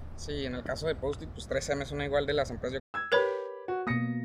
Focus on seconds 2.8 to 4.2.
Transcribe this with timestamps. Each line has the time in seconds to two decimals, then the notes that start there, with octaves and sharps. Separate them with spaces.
2.94 E6 G#6
3.12 G4 A#4 B4 C#5 B5 F7
3.68 F#4
3.87 B2 A#3 D#6 A#6 C#7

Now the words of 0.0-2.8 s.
Sí, en el caso de Post-it, pues 3M es una igual de las empresas, yo